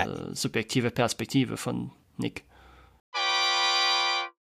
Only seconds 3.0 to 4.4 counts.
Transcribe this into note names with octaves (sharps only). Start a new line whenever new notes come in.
F4 B4 C#5 G5 B5 D6